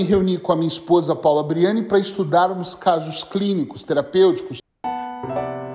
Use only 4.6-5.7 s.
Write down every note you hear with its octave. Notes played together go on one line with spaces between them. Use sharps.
B3 F#5 A5
C3
E5
D5 F#5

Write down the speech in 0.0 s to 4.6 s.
reunir com a minha esposa Paula Briani para estudarmos casos clínicos, terapêuticos,